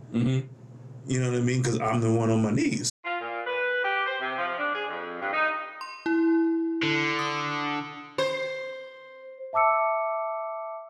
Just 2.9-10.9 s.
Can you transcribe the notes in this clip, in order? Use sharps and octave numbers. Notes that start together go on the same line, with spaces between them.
F4
A#2
B4
G4
C5
C3
F3
D4
G#4
F2
G2
D#4
C6
E4
D3
D#6
C5
E5 A5 D6 E6 C#7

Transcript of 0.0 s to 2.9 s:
Mm-hmm. You know what I mean? Because I'm the one on my knees.